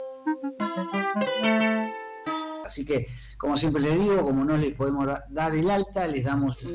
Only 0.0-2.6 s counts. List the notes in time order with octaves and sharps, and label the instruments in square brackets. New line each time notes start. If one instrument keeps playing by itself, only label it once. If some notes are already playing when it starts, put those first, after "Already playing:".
Already playing: [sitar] C4
[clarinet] D#4
C#4
[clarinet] G#3 [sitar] E4
[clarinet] F#3
[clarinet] G3 [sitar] G4
[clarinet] G#3
[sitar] C5
B4
[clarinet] A3
[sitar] A4
A4
D#4